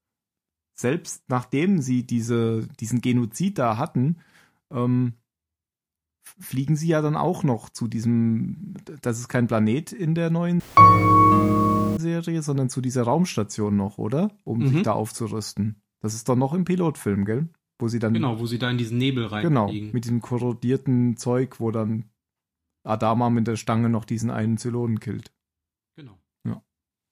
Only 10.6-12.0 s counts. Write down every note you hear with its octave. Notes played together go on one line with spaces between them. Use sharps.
A#1 G#2 C#6
G#3